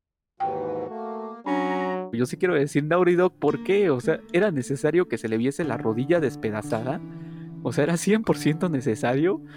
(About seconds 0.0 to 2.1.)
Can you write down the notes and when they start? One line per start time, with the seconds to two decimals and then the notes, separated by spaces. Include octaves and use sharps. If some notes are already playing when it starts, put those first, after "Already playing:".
0.40 D#2 G#2 E3 F#4 G5
0.90 A3 A#3
1.46 F#3 C#4 D4 A#5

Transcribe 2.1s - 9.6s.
Yo sí quiero decir, Naughty Dog, ¿por qué? O sea, era necesario que se le viese la rodilla despedazada O sea, era 100% necesario.